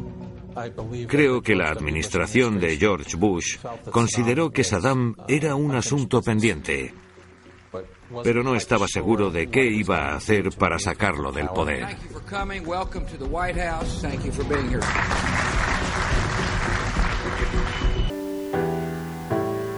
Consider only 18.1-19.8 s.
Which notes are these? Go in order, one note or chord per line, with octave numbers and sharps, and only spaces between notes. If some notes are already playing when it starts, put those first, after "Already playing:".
Already playing: G3 D4
E2 E3 B3 G4
A2 G3 E4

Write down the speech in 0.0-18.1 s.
Creo que la administración de George Bush consideró que Saddam era un asunto pendiente, pero no estaba seguro de qué iba a hacer para sacarlo del poder.